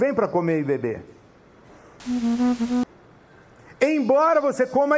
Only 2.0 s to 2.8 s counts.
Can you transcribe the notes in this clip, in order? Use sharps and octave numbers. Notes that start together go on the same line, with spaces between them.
B3
A#3
B3
A#3
B3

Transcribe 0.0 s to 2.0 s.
vem para comer e beber.